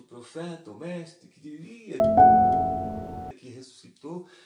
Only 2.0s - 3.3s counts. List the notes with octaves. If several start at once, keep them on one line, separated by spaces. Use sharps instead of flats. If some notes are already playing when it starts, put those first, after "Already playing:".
Already playing: E5
F#5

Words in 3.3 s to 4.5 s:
que ressuscitou,